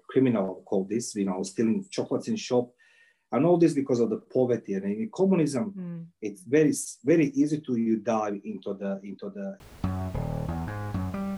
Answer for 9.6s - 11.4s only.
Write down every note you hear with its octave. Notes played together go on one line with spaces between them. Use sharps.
F#2
D#1
E2
G#2
F#2
G3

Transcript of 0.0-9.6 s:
criminal. I'll this. You know, I was stealing chocolates in shop, and all this because of the poverty. And in communism, mm. it's very, very easy to you dive into the, into the,